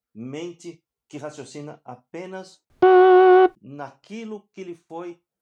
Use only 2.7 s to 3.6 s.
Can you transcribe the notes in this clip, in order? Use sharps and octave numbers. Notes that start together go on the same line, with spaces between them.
F#4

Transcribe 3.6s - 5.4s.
naquilo que lhe foi